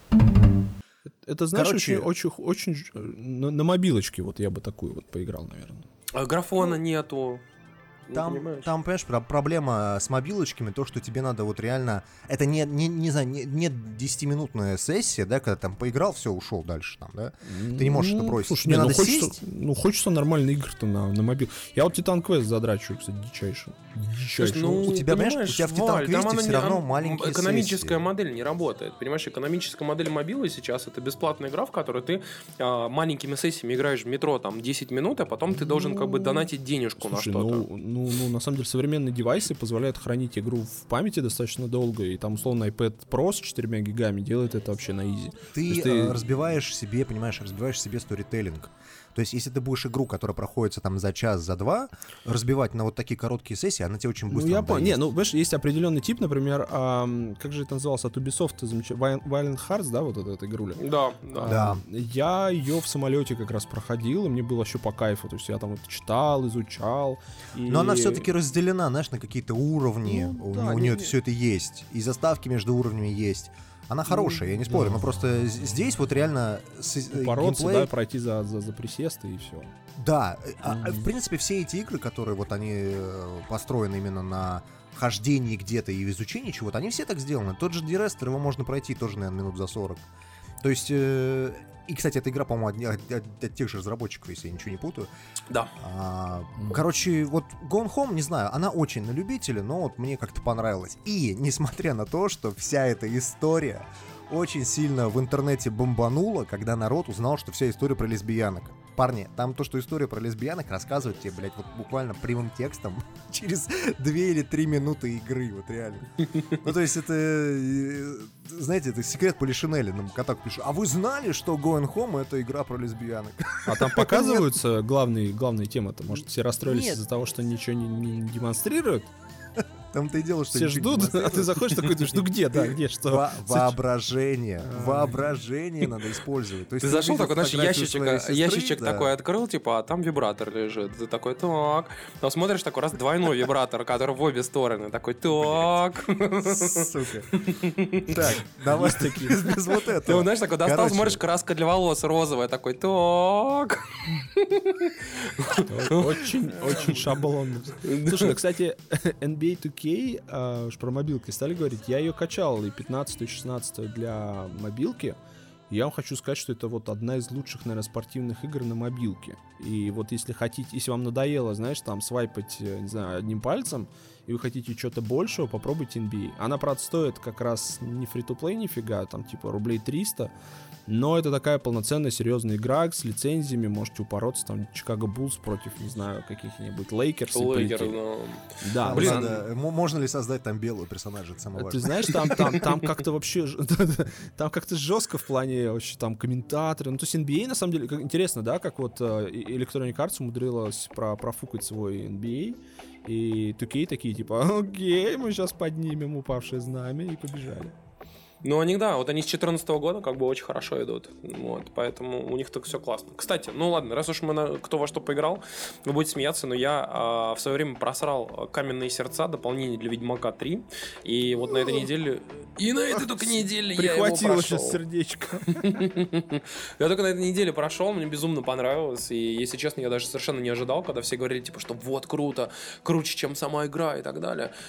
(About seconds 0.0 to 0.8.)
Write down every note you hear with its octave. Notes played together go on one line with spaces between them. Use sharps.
A3
A2
G3
G#2
G2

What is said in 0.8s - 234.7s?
Это, это знаешь, Короче... очень, очень, очень на, на мобилочке вот я бы такую вот поиграл, наверное. А графона ну, Там, понимаешь? там, понимаешь, проблема с мобилочками, то, что тебе надо вот реально... Это не, не, не знаю, не, не 10-минутная сессия, да, когда там поиграл, все, ушел дальше там, да? Ты не можешь ну, это бросить. Слушай, не, ну, хочется, сесть. ну, хочется нормальные игры-то на, на мобил. Я вот Титан Квест задрачиваю, кстати, дичайше. Дичайше. Ну, у тебя, понимаешь, у тебя в Титан Квесте все равно маленькие Экономическая сессии. модель не работает. Понимаешь, экономическая модель мобилы сейчас это бесплатная игра, в которой ты а, маленькими сессиями играешь в метро там 10 минут, а потом ты должен как бы ну, донатить денежку Слушай, на что-то. Ну, ну, ну, на самом деле, современные девайсы позволяют хранить игру в памяти достаточно долго, и там, условно, iPad Pro с 4 гигами делает это вообще на изи. Ты, ты... разбиваешь себе, понимаешь, разбиваешь себе сторителлинг. То есть, если ты будешь игру, которая проходится там за час, за два, разбивать на вот такие короткие сессии, она тебе очень быстро Ну, я понял. Не, ну, знаешь, есть определенный тип, например, а, как же это называлось, от Ubisoft, Violent Hearts, да, вот эта, эта игруля? Да, да. Да. Я ее в самолете как раз проходил, и мне было еще по кайфу. То есть я там вот читал, изучал. И... Но она все-таки разделена, знаешь, на какие-то уровни. Ну, у, да, у нее не... все это есть. И заставки между уровнями есть. Она хорошая, я не спорю, но просто здесь вот реально... Упороться, геймплей... да, пройти за, за, за присесты и все. Да, mm-hmm. в принципе, все эти игры, которые вот они э, построены именно на хождении где-то и в изучении чего-то, они все так сделаны. Тот же Дирестер, его можно пройти тоже, наверное, минут за 40. То есть э, и, кстати, эта игра, по-моему, от, от, от тех же разработчиков, если я ничего не путаю. Да. А, короче, вот Gone Home, не знаю, она очень на любителя, но вот мне как-то понравилась. И, несмотря на то, что вся эта история очень сильно в интернете бомбанула, когда народ узнал, что вся история про лесбиянок. Парни, там то, что история про лесбиянок рассказывают тебе, блядь, вот буквально прямым текстом через две или три минуты игры, вот реально. Ну, то есть это, э, знаете, это секрет Полишинеля, нам Катак пишет. А вы знали, что Going Home это игра про лесбиянок? А там показываются главные, главные темы-то? Может, все расстроились из-за того, что ничего не, не демонстрируют? Там-то и дело, что... Все ждут, а ты заходишь такой, ну где, да, где, что? Воображение. Воображение надо использовать. Ты зашел такой, знаешь, ящичек, ящичек такой открыл, типа, а там вибратор лежит. Ты такой, так. Там смотришь такой раз двойной вибратор, который в обе стороны. Такой, так. Сука. Так, давай такие. Без вот этого. Ты, знаешь, такой достал, смотришь, краска для волос розовая. Такой, так. Очень, очень шаблонно. Слушай, ну, кстати, NBA 2K окей, а, уж про мобилки стали говорить, я ее качал и 15 и 16 для мобилки. Я вам хочу сказать, что это вот одна из лучших, наверное, спортивных игр на мобилке. И вот если хотите, если вам надоело, знаешь, там свайпать, э, не знаю, одним пальцем, и вы хотите что-то большего, попробуйте NBA. Она, правда, стоит как раз не фри-то-плей нифига, там типа рублей 300, но это такая полноценная серьезная игра с лицензиями, можете упороться там Чикаго Буллс против, не знаю, каких-нибудь Лейкерс. Лейкер, но... Да, Блин, надо, можно ли создать там белого персонажа, это самое Ты знаешь, там, там, там как-то вообще, там как-то жестко в плане вообще там комментаторы, ну то есть NBA на самом деле, как, интересно, да, как вот э, Electronic Arts умудрилась про, профукать свой NBA, и 2K такие типа, окей, мы сейчас поднимем упавшее знамя и побежали. Ну, они, да, вот они с 2014 года как бы очень хорошо идут. Вот, поэтому у них так все классно. Кстати, ну ладно, раз уж мы на кто во что поиграл, вы будете смеяться, но я а, в свое время просрал Каменные сердца, дополнение для Ведьмака 3. И вот на этой неделе... И на этой только неделе я его сейчас сердечко. Я только на этой неделе прошел, мне безумно понравилось. И, если честно, я даже совершенно не ожидал, когда все говорили, типа, что вот круто, круче, чем сама игра и так далее.